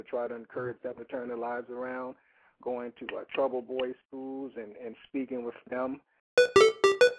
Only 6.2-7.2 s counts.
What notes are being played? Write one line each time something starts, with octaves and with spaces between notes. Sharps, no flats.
B4
G4
A4
G4
B4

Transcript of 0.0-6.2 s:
try to encourage them to turn their lives around, going to uh, trouble boy schools and, and speaking with them